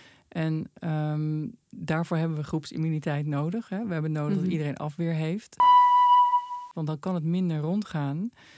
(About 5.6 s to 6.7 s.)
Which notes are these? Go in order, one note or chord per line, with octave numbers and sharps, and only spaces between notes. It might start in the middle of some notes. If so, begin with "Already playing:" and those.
Already playing: B5